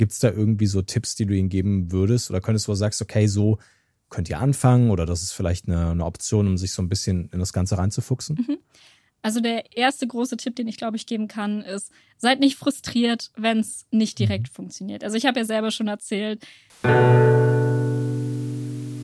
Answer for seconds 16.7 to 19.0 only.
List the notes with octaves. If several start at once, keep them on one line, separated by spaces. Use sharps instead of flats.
B2 D3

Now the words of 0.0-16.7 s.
Gibt es da irgendwie so Tipps, die du ihnen geben würdest? Oder könntest du sagen, okay, so könnt ihr anfangen oder das ist vielleicht eine, eine Option, um sich so ein bisschen in das Ganze reinzufuchsen? Mhm. Also der erste große Tipp, den ich glaube ich geben kann, ist, seid nicht frustriert, wenn es nicht direkt mhm. funktioniert. Also ich habe ja selber schon erzählt,